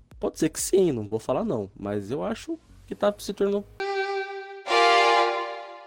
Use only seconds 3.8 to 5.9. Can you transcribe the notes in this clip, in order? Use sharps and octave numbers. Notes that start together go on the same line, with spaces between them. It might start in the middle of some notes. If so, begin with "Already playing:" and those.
Already playing: G4
F4 G4 A#4 D5 F5 G#5